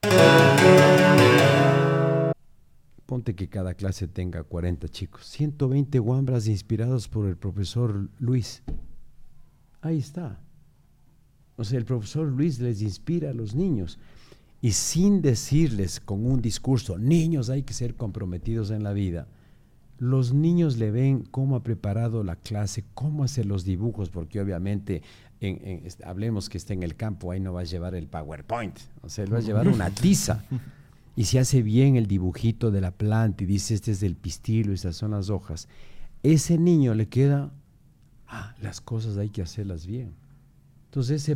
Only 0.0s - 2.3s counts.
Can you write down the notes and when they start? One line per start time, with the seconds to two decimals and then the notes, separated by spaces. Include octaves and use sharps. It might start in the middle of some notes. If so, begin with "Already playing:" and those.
0.03 G#3
0.11 F#3
0.18 C#3 E3
0.38 C#3
0.58 D3 F#3
0.78 D3 F#3
0.98 D3 F#3
1.18 B2 D3
1.38 C#3 E3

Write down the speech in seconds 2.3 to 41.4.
Ponte que cada clase tenga 40 chicos, 120 guambras inspirados por el profesor Luis. Ahí está. Sea, el profesor Luis les inspira a los niños y sin decirles con un discurso, niños hay que ser comprometidos en la vida, los niños le ven cómo ha preparado la clase, cómo hace los dibujos, porque obviamente, hablemos que está en el campo, ahí no va a llevar el PowerPoint, o sea, él va a llevar una tiza. Y si hace bien el dibujito de la planta y dice, este es del pistilo, estas son las hojas, ese niño le queda, ah, las cosas hay que hacerlas bien. Entonces ese